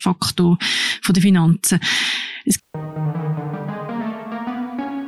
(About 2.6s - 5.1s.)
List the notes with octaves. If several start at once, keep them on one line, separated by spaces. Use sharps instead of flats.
D#3
D#3
D3
E3
D#3
D3
G3
G#3
A#3
A3
A#3
B3
C#4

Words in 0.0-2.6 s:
Faktor von den Finanzen. Es